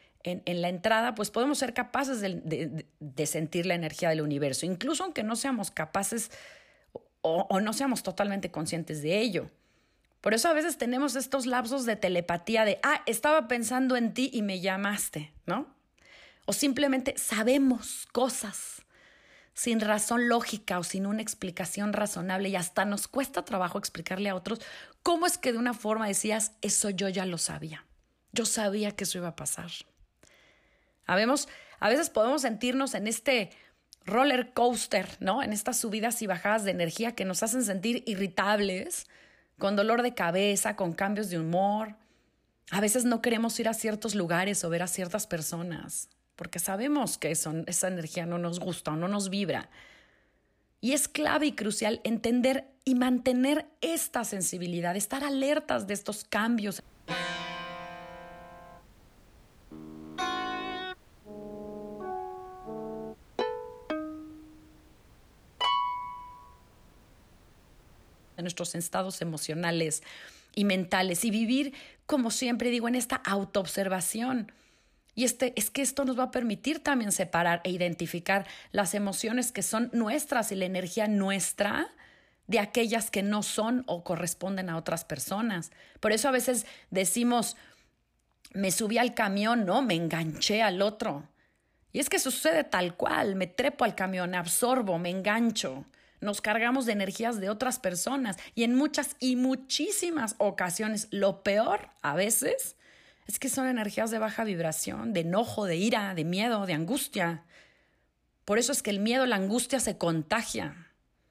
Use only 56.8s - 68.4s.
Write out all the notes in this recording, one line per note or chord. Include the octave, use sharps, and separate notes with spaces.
E3 F3 B3
D#2
A1 F4 F#4 F#5
D2 G#3
F#4 G#5
D#3 A3
A4 B4
D#4
B5 C#6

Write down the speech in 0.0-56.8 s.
en, la entrada, pues podemos ser capaces de, sentir la energía del universo, incluso aunque no seamos capaces o, o no seamos totalmente conscientes de ello. Por eso a veces tenemos estos lapsos de telepatía de, ah, estaba pensando en ti y me llamaste, ¿no? O simplemente sabemos cosas sin razón lógica o sin una explicación razonable y hasta nos cuesta trabajo explicarle a otros cómo es que de una forma decías, eso yo ya lo sabía, yo sabía que eso iba a pasar. Habemos, a veces podemos sentirnos en este roller coaster, ¿no? En estas subidas y bajadas de energía que nos hacen sentir irritables, con dolor de cabeza, con cambios de humor. A veces no queremos ir a ciertos lugares o ver a ciertas personas porque sabemos que esa energía no nos gusta o no nos vibra. Y es clave y crucial entender y mantener esta sensibilidad, estar alertas de estos cambios